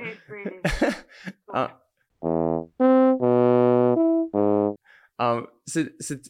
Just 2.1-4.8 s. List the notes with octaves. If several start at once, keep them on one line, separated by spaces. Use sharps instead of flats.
E2
C4
B2
E4
G#2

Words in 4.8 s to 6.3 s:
um, so so